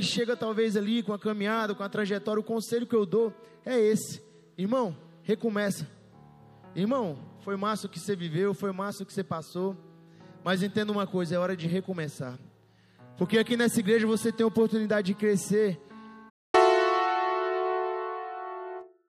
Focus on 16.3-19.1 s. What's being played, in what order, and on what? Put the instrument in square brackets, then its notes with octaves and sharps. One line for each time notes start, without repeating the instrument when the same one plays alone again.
[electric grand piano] F4 F#4 A4 E5